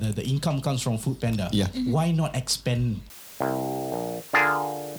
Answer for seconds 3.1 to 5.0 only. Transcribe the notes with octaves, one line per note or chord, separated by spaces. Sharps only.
C2
A#1
D3 F4 G#4 A#4 A5